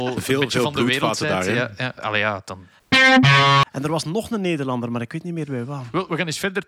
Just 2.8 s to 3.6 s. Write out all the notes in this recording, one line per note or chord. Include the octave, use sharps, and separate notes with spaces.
C4
C#3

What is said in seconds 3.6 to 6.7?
En er was nog een Nederlander, maar ik weet niet meer bij waar. We gaan eens verder.